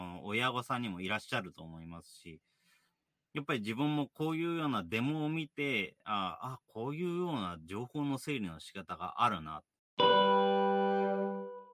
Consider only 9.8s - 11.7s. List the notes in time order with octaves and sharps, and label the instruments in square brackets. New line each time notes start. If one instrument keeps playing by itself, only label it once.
[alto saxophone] G3 [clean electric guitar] B4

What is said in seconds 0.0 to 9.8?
親御さんにもいらっしゃると思いますし、やっぱり自分もこういうようなデモを見て、ああ、こういうような情報の整理の仕方があるな。